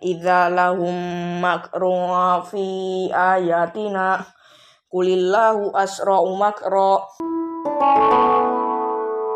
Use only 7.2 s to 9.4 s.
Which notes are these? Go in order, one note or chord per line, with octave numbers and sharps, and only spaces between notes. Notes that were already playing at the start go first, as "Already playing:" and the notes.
Already playing: E4
D4
C#4
A3
B3